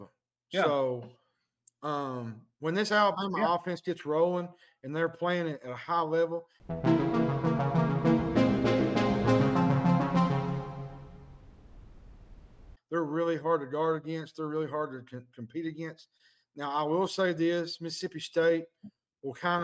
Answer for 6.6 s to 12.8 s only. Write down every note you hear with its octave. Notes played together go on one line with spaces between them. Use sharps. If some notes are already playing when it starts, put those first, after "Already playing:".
E2
C3 E3 A#3 E4
C#3
E3 A#3
C#3
E3 A#3
C#3
E3 A#3
C#3
E3 A#3
C2
A#2 G#3 C4
C2
A#2 G#3 C4
C2
A#2 G#3 C4
C2
A#2 G#3 C4
C#3
F3 C4
C#3
F3 C4
C#3
F3 C4
C#3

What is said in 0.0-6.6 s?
them. Yeah. So um, when this Alabama Yeah. offense gets rolling and they're playing at a high level,